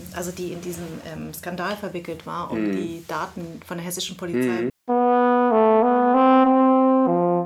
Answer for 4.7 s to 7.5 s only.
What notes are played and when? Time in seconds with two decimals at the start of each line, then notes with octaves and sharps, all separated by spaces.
4.89 B3
5.52 A3
5.82 B3
6.14 C4
6.45 C4
7.07 F3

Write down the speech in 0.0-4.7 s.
also die in diesem ähm, Skandal verwickelt war, um die Daten von der hessischen Polizei,